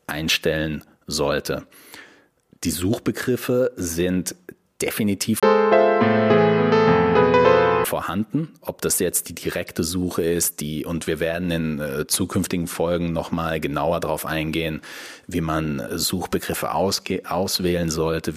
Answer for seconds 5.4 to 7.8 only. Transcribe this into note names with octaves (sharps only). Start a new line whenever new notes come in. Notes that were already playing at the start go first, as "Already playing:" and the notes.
G#3 A4 C5
F4 C5 E5
A2 A4
E3 G#4
B3
A4
F2
B2 G#4 B4
B4
F4 A4 C5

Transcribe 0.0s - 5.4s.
einstellen sollte. Die Suchbegriffe sind definitiv